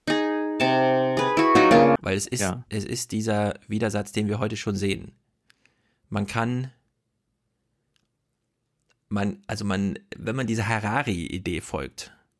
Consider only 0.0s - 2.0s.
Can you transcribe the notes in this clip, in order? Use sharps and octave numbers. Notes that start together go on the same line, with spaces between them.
D#4 G#4
C3 A5
G#4 B4
E4 F#4
F#3 D#4 F4 F#4
C#3 A#3 D4 F4